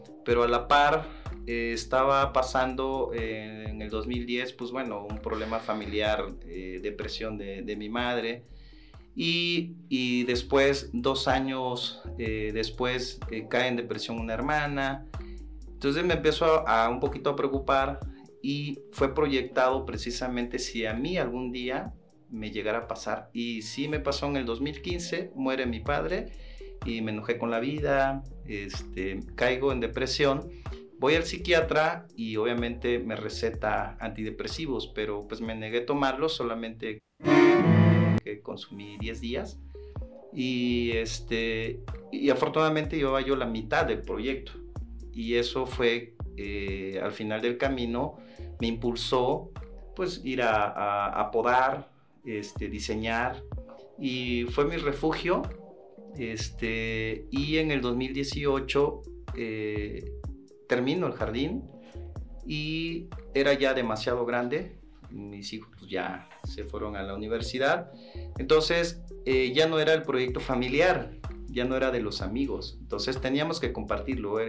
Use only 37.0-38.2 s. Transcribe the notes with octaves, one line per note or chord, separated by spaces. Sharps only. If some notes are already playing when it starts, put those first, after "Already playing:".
D3 D#3 D#4 F4 F#4 D5
G#2 E3 F3 A3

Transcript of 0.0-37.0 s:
pero a la par eh, estaba pasando en el 2010, pues bueno, un problema familiar, eh, depresión de, mi madre. Y, después, dos años eh, después, cae en depresión una hermana. Entonces me empezó a, un poquito a preocupar y fue proyectado precisamente si a mí algún día me llegara a pasar. Y sí me pasó en el 2015, muere mi padre y me enojé con la vida, este, caigo en depresión Voy al psiquiatra y obviamente me receta antidepresivos, pero pues me negué a tomarlos, solamente